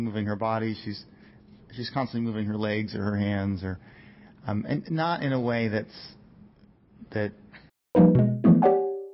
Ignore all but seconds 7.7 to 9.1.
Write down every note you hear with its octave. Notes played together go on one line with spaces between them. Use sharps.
F3 G3 A#3 D#4 B4
B2 G#3
E3 F3 G#3 A3 B3 E4
G4 C#5 D5 F#5 G#5